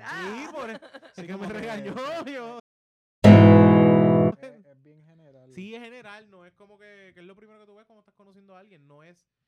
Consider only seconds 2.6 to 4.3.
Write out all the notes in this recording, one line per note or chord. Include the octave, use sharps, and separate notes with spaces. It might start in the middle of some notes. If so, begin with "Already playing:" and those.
G#2 B2 E3 G#3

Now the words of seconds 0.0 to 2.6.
Sí, por es Sí, que me regañó yo.